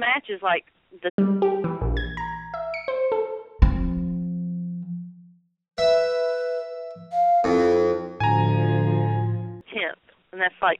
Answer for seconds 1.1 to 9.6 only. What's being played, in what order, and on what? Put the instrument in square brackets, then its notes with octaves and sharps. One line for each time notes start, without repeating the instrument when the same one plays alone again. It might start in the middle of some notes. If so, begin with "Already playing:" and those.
[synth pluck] G3
G4
E3
A#1
G#6
A#5
E5
C#7
C5
A4
[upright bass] F3 C4
[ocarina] B4 [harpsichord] E5
[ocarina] F5
[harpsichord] F2 [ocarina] E4
[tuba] D2 [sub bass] A2 [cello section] F3 [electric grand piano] G#5 A#5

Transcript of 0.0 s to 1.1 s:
match is like the